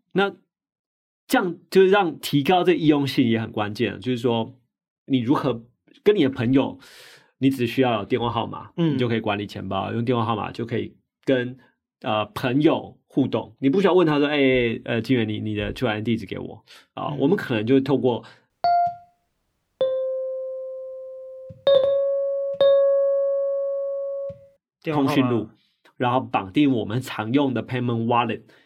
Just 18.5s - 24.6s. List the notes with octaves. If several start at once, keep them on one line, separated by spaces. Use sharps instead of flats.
F5
C5
C#5
C5
C#5
C#5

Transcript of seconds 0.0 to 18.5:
那这样就是让提高这个易用性也很关键，就是说。你如何跟你的朋友？你只需要有电话号码，嗯，你就可以管理钱包。用电话号码就可以跟呃朋友互动。你不需要问他说：“哎、欸，呃，金源，你你的区块链地址给我啊。呃”嗯、我们可能就透过